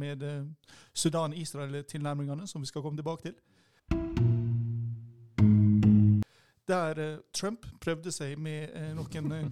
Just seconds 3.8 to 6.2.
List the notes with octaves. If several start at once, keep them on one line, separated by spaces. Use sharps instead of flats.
E4
A#2
G#2
G#2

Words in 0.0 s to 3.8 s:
med eh, Sudan-Israel-tilnærmingene, som vi skal komme tilbake til.